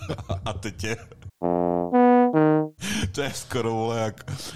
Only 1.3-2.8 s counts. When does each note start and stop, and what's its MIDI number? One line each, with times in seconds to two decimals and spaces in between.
1.42 1.87 41
1.93 2.28 59
2.33 2.62 51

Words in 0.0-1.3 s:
A teď je,